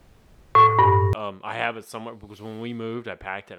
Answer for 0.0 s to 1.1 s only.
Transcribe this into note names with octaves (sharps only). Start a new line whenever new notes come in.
A2
G2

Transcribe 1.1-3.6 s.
Um, I have it somewhere because when we moved, I packed it.